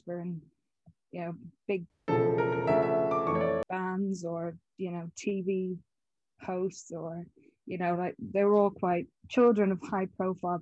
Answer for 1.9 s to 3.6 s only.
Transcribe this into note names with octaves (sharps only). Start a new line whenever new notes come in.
E1 E2 C#3 F3 A4
A#4
A#4
D2 C#3 F3 E5
E5
D6
F2 E3 A3 C#6
C#5
D5